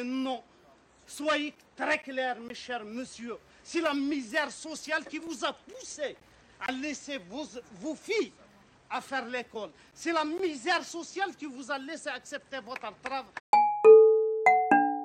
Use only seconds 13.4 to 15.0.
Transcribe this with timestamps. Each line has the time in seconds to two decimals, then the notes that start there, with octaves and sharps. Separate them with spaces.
13.53 G#5
13.85 A4
14.46 F#5
14.71 D4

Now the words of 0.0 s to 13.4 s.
Non. Soyez très clairs, mes chers messieurs. C'est la misère sociale qui vous a poussé à laisser vos, vos filles à faire l'école. C'est la misère sociale qui vous a laissé accepter votre travail.